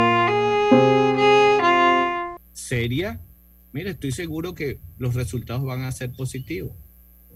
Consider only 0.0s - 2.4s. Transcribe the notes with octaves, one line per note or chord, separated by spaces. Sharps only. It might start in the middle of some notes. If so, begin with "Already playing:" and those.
Already playing: A#2 A#3 F4
G#4
C3 C4
G#4
F4